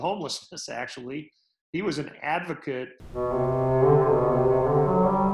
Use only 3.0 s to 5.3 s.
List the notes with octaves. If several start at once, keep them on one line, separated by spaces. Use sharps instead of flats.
B2
C3
D3
C3
B2
C3
C3
C3
D3
F#3
G3